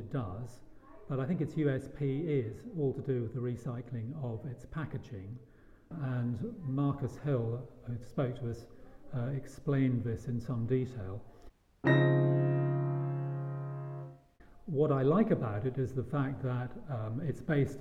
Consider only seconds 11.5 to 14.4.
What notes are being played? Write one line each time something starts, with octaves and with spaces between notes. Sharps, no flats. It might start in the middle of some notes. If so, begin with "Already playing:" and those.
C#3 F3 C4 D#4 A#6